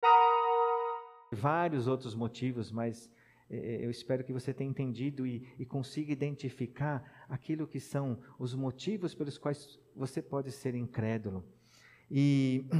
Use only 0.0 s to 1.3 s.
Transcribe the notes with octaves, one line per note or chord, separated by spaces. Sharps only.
A#4 F#5 A#5 B5 D#6